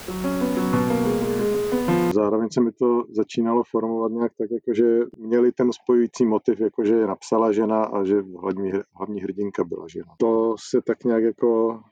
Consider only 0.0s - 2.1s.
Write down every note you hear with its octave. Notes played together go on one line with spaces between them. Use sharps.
F#3
C#4
B3
F#3
B2
A#3
G#3
G#3
G#3
G#3
B3
F3